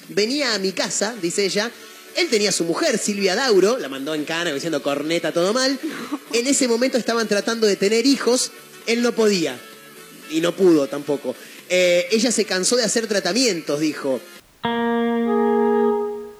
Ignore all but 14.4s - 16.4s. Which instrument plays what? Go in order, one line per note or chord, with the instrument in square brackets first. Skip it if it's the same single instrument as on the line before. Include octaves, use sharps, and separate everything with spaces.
[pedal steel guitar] A#3
[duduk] G#4